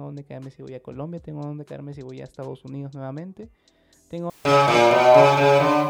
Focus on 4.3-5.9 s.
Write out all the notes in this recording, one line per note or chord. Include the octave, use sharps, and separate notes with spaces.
C#3
A#2
B2
C#3
C#3
D3